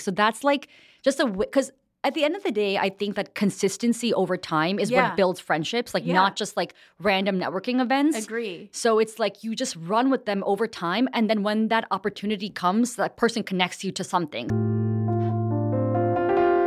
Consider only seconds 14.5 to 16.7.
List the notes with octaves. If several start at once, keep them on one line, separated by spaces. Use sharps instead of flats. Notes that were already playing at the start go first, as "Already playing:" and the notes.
Already playing: A2 A3 F4 G4
F4
F4
D4
C4
F4
F4
G4
F4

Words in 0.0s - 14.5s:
So that's like just a because at the end of the day, I think that consistency over time is Yeah. what builds friendships, like Yeah. not just like random networking events. Agree. So it's like you just run with them over time. And then when that opportunity comes, that person connects you to something.